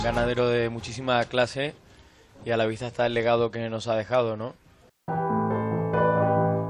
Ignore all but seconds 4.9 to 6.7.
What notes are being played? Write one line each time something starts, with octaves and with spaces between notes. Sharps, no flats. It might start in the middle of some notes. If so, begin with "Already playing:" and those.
E3 G4 B4
A2
A1 A4 C5
E3
A1 B4 D5
A1
G4 B4
E3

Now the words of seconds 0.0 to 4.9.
Ganadero de muchísima clase y a la vista está el legado que nos ha dejado, ¿no?